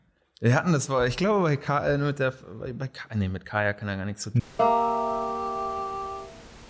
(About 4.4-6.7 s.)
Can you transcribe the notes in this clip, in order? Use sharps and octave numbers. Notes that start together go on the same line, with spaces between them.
A#3 G4 E5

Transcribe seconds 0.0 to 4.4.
Wir hatten das Wort, ich glaube, bei K, äh, mit der, bei K, nee, mit Kaya kann er gar nichts zu tun.